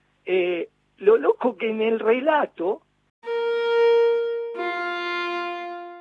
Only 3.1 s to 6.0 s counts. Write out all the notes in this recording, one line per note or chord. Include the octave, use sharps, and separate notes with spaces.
A#4
F4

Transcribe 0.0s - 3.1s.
eh, lo loco que en el relato,